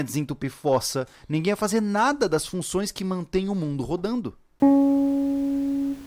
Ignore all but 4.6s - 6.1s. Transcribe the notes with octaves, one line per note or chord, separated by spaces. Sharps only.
C#4